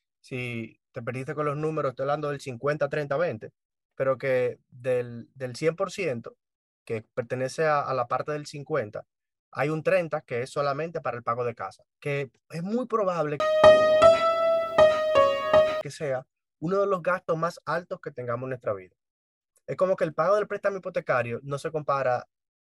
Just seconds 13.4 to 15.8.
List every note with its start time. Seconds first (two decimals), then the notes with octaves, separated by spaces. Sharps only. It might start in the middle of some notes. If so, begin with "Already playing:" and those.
Already playing: D#5
13.64 D#5
14.02 E5
14.78 D#5
15.15 C#5
15.53 D#5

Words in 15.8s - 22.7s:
que sea uno de los gastos más altos que tengamos en nuestra vida. Es como que el pago del préstamo hipotecario no se compara